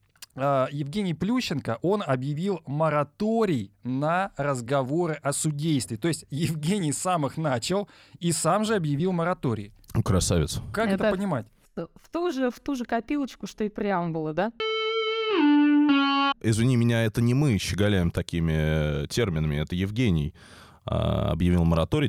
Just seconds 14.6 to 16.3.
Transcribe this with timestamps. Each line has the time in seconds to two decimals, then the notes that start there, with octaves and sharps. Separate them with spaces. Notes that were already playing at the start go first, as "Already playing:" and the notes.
Already playing: A4
15.38 D4
15.89 C#4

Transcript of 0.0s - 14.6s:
Евгений Плющенко, он объявил мораторий на разговоры о судействе. То есть Евгений сам их начал и сам же объявил мораторий. Красавец. Как это, это понимать? В ту, же, в ту же копилочку, что и преамбула, да?